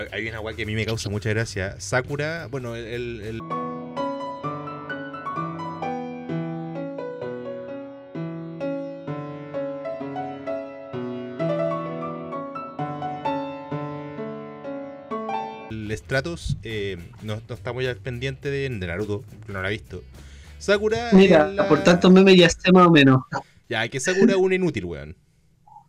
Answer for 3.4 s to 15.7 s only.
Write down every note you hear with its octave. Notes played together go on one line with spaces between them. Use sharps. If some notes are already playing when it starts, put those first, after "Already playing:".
Already playing: E3 C#6
B3 C#6
C#4 B5
B5
D3 D6
E6
C#4 F#6
E6
C#6
E3 D6
B5
B3 G5
E3
C#4
B4
B2 B4
C#5
C#4
E3
C#4
D3
C#4 C#5
E5
C#3
F#5
C#4 E5
B2
E3 E5
D5
E5
C#6
B3
D6
C#4 C#6
E6
D3 F#5
F#5
C#4 A5
D3
A3
C#4
A3 C#6
G5
A5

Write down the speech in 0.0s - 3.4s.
hay- una weá que a mí me causa mucha gracia. Sakura, bueno, el,